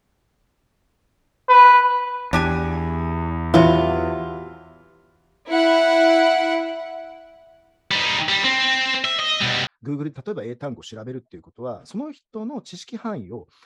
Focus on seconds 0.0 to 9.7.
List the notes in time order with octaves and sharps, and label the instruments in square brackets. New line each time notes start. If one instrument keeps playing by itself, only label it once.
[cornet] B4
[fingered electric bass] E2 [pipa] D4 G4 G#5
[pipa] C3 F#3 F4 [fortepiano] E3
[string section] E4 F#5
[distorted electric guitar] G3 D#4
G3
C4
E5
D#5
B2 G3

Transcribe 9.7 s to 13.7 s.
Google で例えば英単語を調べるっていうことは、その人の知識範囲を